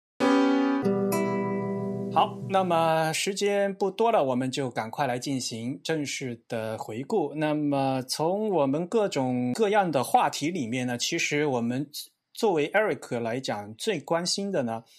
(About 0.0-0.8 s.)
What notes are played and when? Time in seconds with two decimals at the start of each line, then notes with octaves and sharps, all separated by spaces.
0.20 B3 C#4 G4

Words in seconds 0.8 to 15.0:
好，那么时间不多了，我们就赶快来进行正式的回顾。那么从我们各种各样的话题里面呢，其实我们 作为 Eric 来讲，最关心的呢，